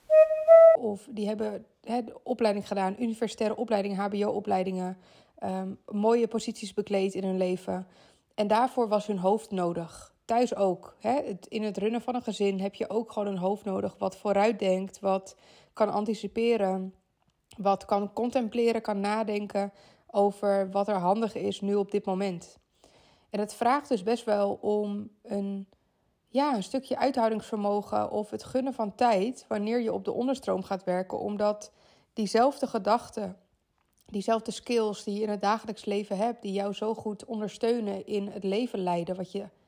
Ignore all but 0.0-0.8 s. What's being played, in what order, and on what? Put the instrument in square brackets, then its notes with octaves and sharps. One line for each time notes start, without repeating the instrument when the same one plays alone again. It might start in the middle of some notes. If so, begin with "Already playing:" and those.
[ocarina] D#5
E5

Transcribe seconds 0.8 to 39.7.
Of die hebben opleiding gedaan, universitaire opleidingen, HBO-opleidingen, um, mooie posities bekleed in hun leven. En daarvoor was hun hoofd nodig. Thuis ook. Hè? in het runnen van een gezin heb je ook gewoon een hoofd nodig wat vooruitdenkt, wat kan anticiperen, wat kan contempleren, kan nadenken over wat er handig is nu op dit moment. En het vraagt dus best wel om een, ja, een stukje uithoudingsvermogen of het gunnen van tijd wanneer je op de onderstroom gaat werken, omdat diezelfde gedachten, diezelfde skills die je in het dagelijks leven hebt, die jou zo goed ondersteunen in het leven leiden wat je